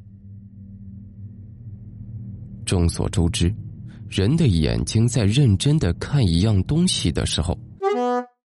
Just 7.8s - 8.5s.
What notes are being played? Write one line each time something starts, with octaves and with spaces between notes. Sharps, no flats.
G4
G#4
B3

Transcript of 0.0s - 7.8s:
众所周知，人的眼睛在认真的看一样东西的时候，